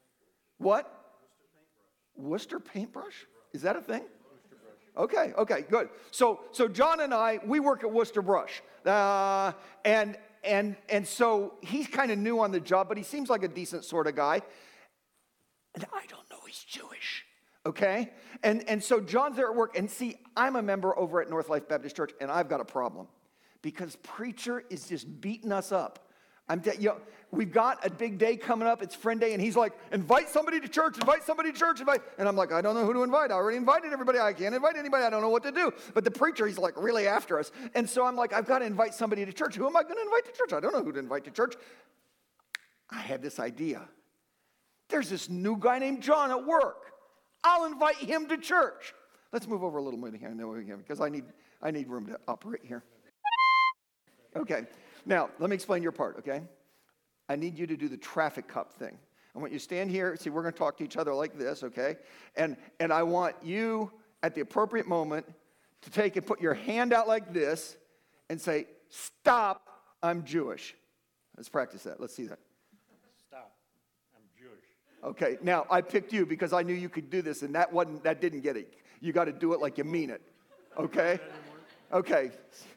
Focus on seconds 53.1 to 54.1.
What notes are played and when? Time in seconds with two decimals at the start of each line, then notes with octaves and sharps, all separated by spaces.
53.25 G#5
53.31 A#5
53.37 C6